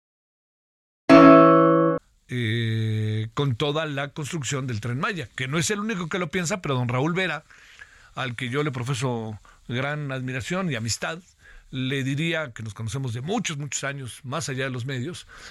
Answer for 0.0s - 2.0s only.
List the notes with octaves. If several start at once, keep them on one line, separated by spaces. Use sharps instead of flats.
E3 C#4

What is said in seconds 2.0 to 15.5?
eh, con toda la construcción del tren Maya, que no es el único que lo piensa, pero don Raúl Vera, al que yo le profeso gran admiración y amistad, le diría que nos conocemos de muchos, muchos años, más allá de los medios,